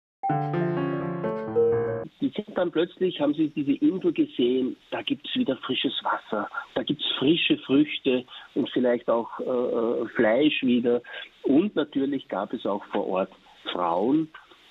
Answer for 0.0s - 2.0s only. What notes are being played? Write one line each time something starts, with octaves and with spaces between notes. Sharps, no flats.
G5
D3 F5
F3
E5
C#4
D5
F3
A3 C#5
A2
A#4
A#1
C#5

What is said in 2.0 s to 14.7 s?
die sind dann plötzlich, haben sie diese Insel gesehen, da gibt es wieder frisches Wasser, da gibt es frische Früchte und vielleicht auch äh, äh, Fleisch wieder. Und natürlich gab es auch vor Ort Frauen,